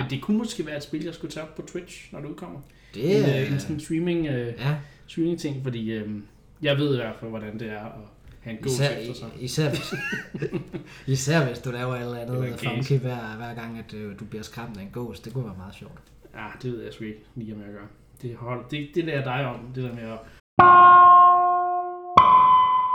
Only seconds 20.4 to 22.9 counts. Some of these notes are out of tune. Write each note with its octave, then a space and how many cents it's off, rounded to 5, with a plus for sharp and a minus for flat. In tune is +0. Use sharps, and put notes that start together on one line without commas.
F4 +35
B5 +45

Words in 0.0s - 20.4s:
Men det kunne måske være et spil, jeg skulle tage op på Twitch, når det udkommer. Det en, er... øh, en sådan streaming øh, Ja, streaming-ting, fordi øh, jeg ved i hvert fald, hvordan det er at have en god Især, efter sig. især, hvis, især hvis du laver et eller andet funky hver, hver gang, at øh, du bliver skræmt af en ghost. Det kunne være meget sjovt. Ja, det ved jeg sgu ikke lige, om jeg gør. Det, hold, det, det lærer dig om, det der med at,